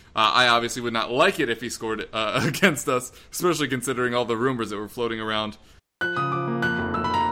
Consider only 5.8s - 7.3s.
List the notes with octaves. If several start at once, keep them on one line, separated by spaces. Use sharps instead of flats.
F3 F#6
C#3 D#6
F3 D6
A#3
F2 F#6
F1
F1 E6
B5
A#5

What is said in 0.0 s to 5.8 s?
Uh, I obviously would not like it if he scored uh, against us, especially considering all the rumors that were floating around.